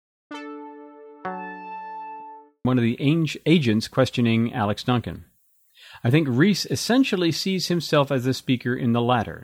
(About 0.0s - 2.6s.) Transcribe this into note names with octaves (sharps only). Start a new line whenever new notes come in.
D4 A4
F#3 A5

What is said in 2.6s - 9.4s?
one of the agents questioning Alex Duncan. I think Reese essentially sees himself as the speaker in the latter.